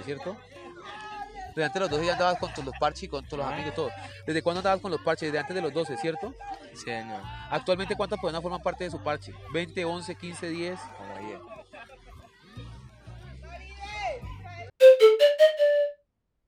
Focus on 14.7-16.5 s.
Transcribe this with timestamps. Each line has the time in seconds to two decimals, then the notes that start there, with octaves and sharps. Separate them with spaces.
14.81 C5
15.00 A4
15.20 D5
15.39 D#5
15.58 D5